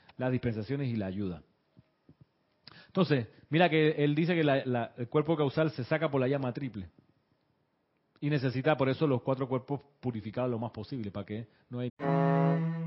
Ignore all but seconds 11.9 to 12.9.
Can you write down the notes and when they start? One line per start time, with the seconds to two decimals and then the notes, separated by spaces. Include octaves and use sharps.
12.01 C#3 E3